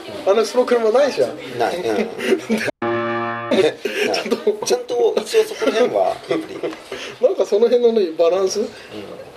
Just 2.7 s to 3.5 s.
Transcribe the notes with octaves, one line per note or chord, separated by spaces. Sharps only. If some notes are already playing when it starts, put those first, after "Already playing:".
A#2 D5